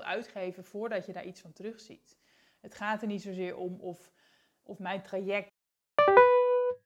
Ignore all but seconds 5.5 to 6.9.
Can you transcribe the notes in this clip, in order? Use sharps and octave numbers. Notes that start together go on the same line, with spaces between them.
D5
G4
B4